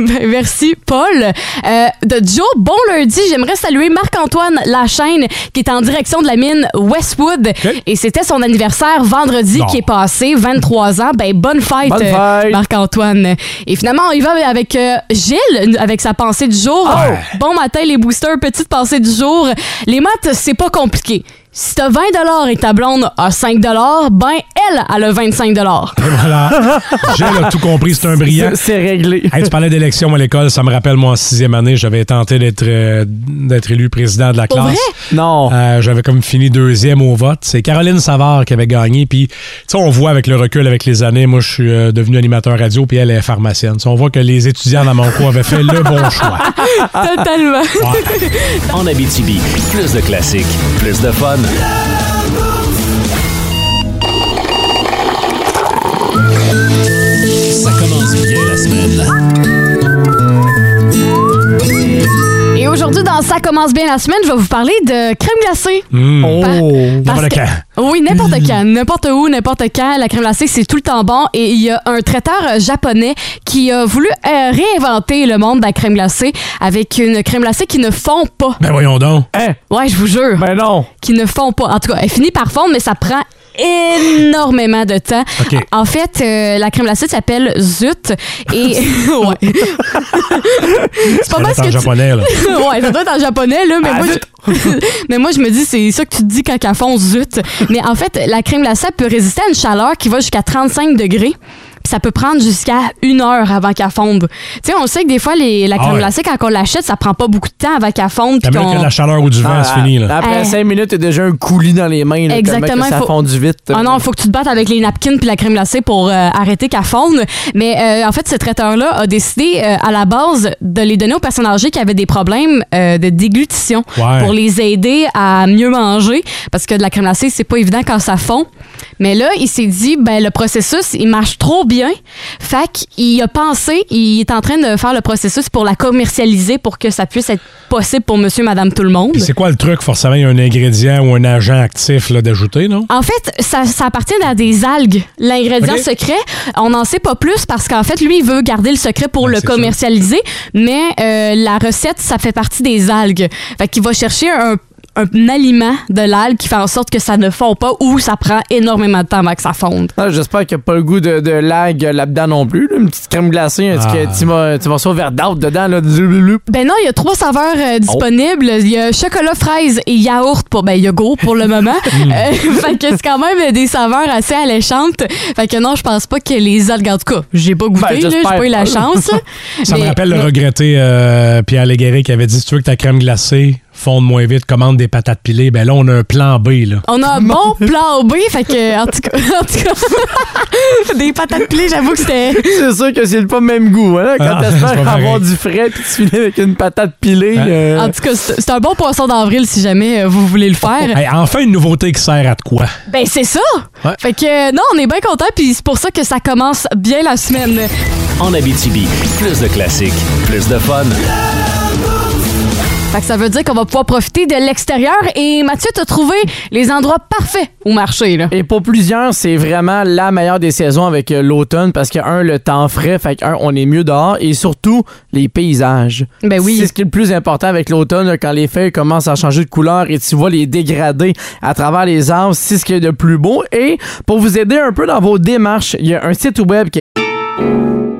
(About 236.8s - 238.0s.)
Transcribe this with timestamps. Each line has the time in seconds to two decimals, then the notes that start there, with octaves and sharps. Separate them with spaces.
236.96 A4 A#5 D6
237.38 C#2 A#3 F#4 G#4